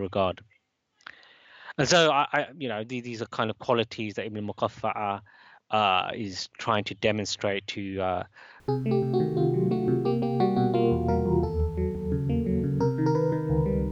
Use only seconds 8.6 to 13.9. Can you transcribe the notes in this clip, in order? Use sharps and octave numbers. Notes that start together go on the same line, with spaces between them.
C3 G#4
A3
G4
C3
F#4
D#3
C3 F4
F#3
A3 F#4
C3
A#3 G4
A#3 G4
G3 F#4
B2 F#4
A#3 F4
E2
G3 A#4
E2
D#2 A4
D#2
F#3
D#2
C#3
A#3
F#3
C#3
C3 A#4
D#3
A#4
D#3 B4
D#3
C#2
G3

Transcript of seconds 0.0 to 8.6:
regard. And so, I, I you know, these, these, are kind of qualities that Ibn Muqaffa'a uh, is trying to demonstrate to uh,